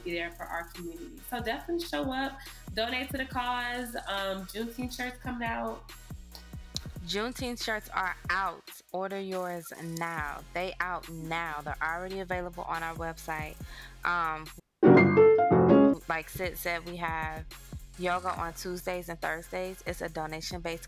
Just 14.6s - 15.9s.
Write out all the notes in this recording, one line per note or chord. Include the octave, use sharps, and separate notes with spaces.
C#3 F#3 A#3 D4 F#4 G4
G1 C7
A4
F5
F1 F2 F#4
G#3 C#4 F4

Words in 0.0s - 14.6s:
be there for our community. So definitely show up, donate to the cause. Um, Juneteenth shirts coming out. Juneteenth shirts are out. Order yours now. They out now. They're already available on our website. Um,